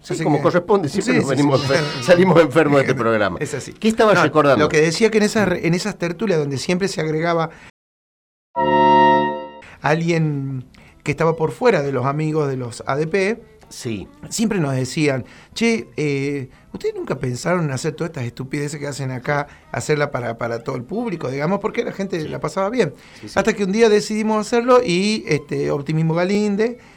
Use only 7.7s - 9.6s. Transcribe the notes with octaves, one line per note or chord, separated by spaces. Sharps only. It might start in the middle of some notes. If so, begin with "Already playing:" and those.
D2 F3 C5 E5 A#5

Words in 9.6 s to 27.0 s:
alguien que estaba por fuera de los amigos de los ADP, Sí. siempre nos decían, che, eh, ¿ustedes nunca pensaron en hacer todas estas estupideces que hacen acá, hacerla para, para todo el público, digamos, porque la gente la pasaba bien? Sí, sí. Hasta que un día decidimos hacerlo y este Optimismo Galinde,